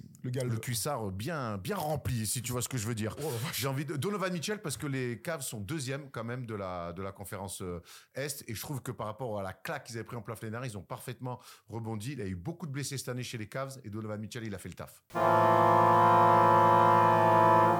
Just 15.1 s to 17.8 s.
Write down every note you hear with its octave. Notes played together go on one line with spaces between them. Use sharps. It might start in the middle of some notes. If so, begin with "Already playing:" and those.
A2 E3 F3 A#3 F4